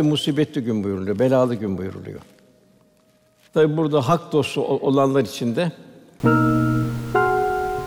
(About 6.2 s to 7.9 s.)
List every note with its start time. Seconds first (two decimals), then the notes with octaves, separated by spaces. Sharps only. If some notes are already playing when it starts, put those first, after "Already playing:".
6.23 B2 A#3 D#4 A#4 E6 F6
7.15 F#4 G#4 F#5 C6 F6